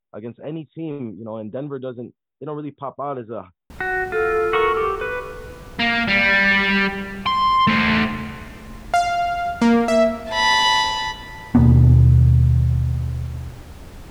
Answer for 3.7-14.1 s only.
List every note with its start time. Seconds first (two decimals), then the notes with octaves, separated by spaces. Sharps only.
3.80 F#4
4.12 F4 A4
4.53 F#4 A#4 C#6
4.77 G4
5.01 B4
5.79 A#3
6.08 G3
7.26 C6
7.67 A3 C5
8.94 F5
9.62 A#3
9.88 E5
10.30 A5 B5
11.55 D#2 B2 A#3 B3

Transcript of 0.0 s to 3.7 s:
against any team. You know, and Denver doesn't they don't really pop out as a,